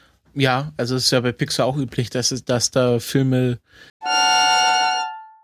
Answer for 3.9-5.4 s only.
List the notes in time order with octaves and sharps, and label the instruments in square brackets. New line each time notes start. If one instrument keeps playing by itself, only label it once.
[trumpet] F#5 [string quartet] A5 F6